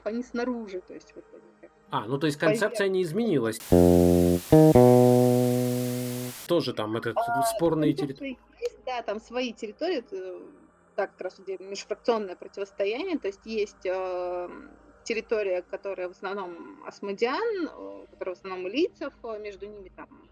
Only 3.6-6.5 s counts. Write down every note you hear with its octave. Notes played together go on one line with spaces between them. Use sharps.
F2
D#3
B2